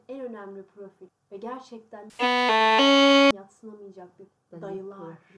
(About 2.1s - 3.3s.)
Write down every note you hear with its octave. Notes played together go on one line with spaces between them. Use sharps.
B3
A3
C#4